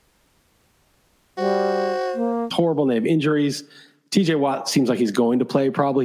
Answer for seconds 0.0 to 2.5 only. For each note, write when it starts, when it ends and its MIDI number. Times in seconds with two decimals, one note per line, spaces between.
1.38 1.92 55
1.38 2.13 66
1.38 2.31 72
2.14 2.44 58